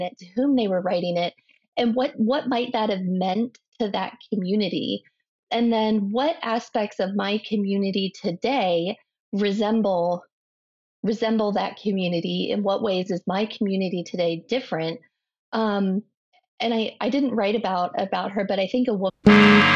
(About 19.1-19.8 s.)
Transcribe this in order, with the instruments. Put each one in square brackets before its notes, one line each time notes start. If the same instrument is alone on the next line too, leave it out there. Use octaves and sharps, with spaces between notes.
[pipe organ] G2 D3 F#3 A#3 D#4 [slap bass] G#3